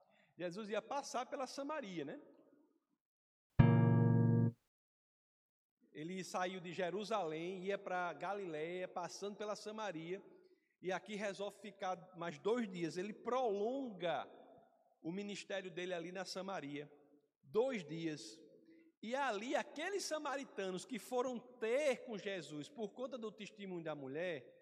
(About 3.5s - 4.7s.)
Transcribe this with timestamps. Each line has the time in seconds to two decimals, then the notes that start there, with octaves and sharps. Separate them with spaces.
3.59 A#2 C#3 E3 A#3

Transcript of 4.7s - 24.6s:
Ele saiu de Jerusalém, ia para Galiléia, passando pela Samaria, e aqui resolve ficar mais dois dias. Ele prolonga o ministério dele ali na Samaria, dois dias. E ali, aqueles samaritanos que foram ter com Jesus por conta do testemunho da mulher,